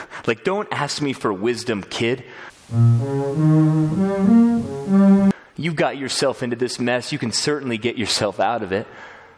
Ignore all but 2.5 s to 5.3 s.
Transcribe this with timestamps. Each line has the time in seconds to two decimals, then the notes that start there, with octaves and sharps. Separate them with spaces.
2.70 A#2
3.03 C#3
3.35 D#3
3.94 G3
4.27 A#3
4.62 C#3
4.90 G3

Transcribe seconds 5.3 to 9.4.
You got yourself into this mess. You can certainly get yourself out of it.